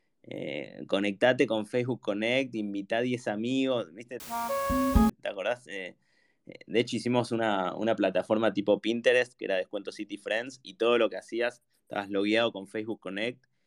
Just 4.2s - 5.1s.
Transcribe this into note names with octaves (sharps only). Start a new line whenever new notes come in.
A#3
C#5
C4
A3 G#4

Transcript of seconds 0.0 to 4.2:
eh, conectate con Facebook Connect, invita a 10 amigos, ¿viste?